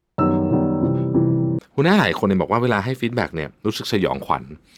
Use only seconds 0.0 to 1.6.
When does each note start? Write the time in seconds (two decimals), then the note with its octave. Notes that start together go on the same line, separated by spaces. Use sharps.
0.18 F#2 D#3 G3 B3 E6
0.51 F#2 D#3 G3 B3
0.82 C3 E3 G3
1.14 C3 E3 G3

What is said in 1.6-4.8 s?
หัวหน้าหลายคนเนี่ยบอกว่าเวลาให้ฟีดแบ็กเนี่ยรู้สึกสยองขวัญ